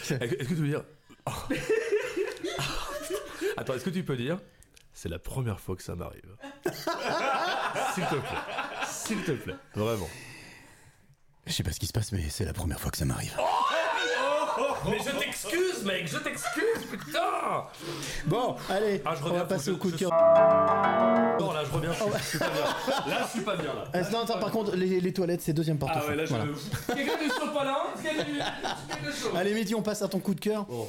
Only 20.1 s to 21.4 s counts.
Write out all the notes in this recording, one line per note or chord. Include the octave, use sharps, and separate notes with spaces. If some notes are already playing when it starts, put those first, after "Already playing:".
Already playing: E3 D#5
G2
D3 G3
G2
D3 G3
A#2 E5 F#5
F#3
A#2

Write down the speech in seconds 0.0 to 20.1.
Est-ce que tu peux dire Oh. Attends, est-ce que tu peux dire C'est la première fois que ça m'arrive. S'il te plaît. S'il te plaît. Vraiment. Je sais pas ce qui se passe, mais c'est la première fois que ça m'arrive. Mais je t'excuse, mec, je t'excuse, putain Bon, allez, Ah, je on reviens, va passer je- au coup de je cœur.